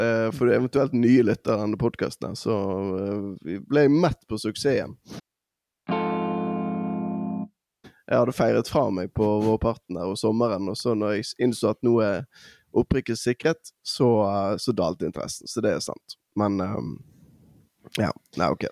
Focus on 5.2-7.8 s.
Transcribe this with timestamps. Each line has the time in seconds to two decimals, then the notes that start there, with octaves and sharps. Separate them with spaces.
5.89 F2 G#2 F4 A4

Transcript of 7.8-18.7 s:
Jeg hadde feiret fra meg på vårparten der og sommeren, og så når jeg innså at noe er opprykket sikret, så, så dalte interessen. Så det er sant. Men um, ja, nei, ok.